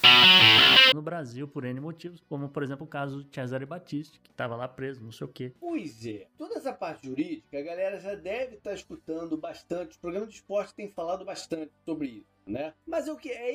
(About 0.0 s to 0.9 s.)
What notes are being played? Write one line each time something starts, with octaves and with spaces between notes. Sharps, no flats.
B2
F#3
A2
C2
C4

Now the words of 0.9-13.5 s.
no Brasil por N motivos, como, por exemplo, o caso de Cesare Battisti, que estava lá preso, não sei o quê. Pois é. Toda essa parte jurídica, a galera já deve estar escutando bastante bastante, os programas de esporte têm falado bastante sobre isso, né? Mas o que é